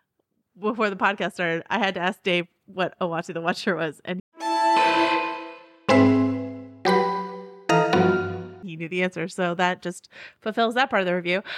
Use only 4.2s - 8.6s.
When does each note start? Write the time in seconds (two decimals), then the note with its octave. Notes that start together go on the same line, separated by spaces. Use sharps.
4.41 E4 A5
4.77 B4 C5
5.89 G#2 C4 G#4 B4 E5 C7
6.85 F#3 G4 B4 B5
7.69 E3 A4 D#5 F5 A#5 F6
7.93 G2 F3 B3 F#4 F6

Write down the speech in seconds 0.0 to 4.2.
before the podcast started, I had to ask Dave what Uatu the Watcher was, and